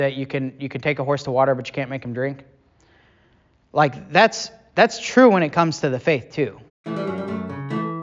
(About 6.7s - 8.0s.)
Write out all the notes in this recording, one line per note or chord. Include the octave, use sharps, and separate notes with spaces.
E3 A3
G3
F#2 F#3
G3
F#2 A3
C#3
E3 A3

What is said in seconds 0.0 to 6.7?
That you can you can take a horse to water, but you can't make him drink. like that's that's true when it comes to the faith too.